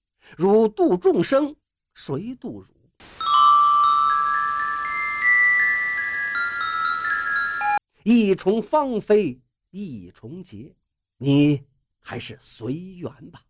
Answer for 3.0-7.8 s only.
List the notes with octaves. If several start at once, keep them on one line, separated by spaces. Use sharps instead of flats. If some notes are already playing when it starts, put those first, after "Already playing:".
E6
D6
C6
D6
E6
G#6
A6
A6
C7
B6
A6
G#6
F6
E6
F6
A6
G#6
F6
G#5